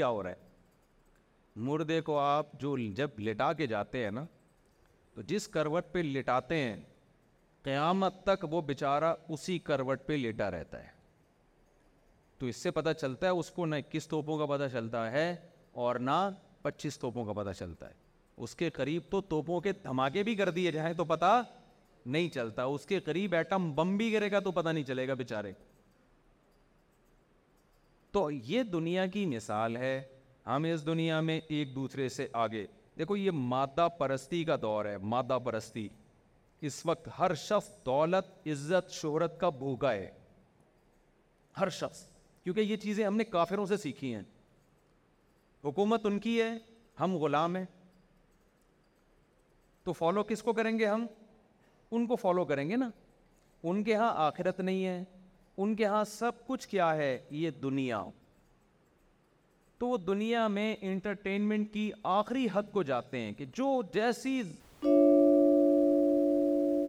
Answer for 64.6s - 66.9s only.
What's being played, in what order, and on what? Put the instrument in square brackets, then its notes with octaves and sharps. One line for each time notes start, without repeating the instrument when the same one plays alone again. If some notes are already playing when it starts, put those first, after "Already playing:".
[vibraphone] D4 F4 C#5 E5